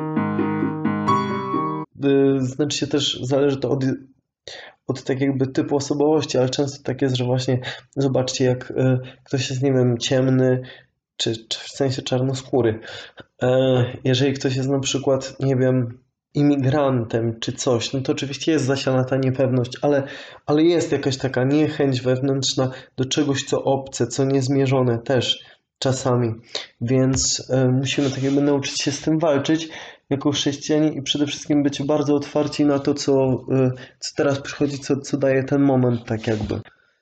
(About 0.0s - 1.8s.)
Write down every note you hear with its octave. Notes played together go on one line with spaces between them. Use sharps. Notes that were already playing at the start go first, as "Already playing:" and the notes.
Already playing: D#3
G#2
D#3
D#3
G#2
C3 B5 C#6
G3
D#3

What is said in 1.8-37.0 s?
y, znaczy się też zależy to od, od tak jakby typu osobowości, ale często tak jest, że właśnie zobaczcie jak y, ktoś jest, nie wiem, ciemny, czy, czy w sensie czarnoskóry. E, jeżeli ktoś jest na przykład, nie wiem, imigrantem czy coś, no to oczywiście jest zasiana ta niepewność, ale, ale jest jakaś taka niechęć wewnętrzna do czegoś, co obce, co niezmierzone też. czasami. Więc e, musimy tak jakby nauczyć się z tym walczyć jako chrześcijanie i przede wszystkim być bardzo otwarci na to, co, e, co teraz przychodzi, co, co daje ten moment, tak jakby.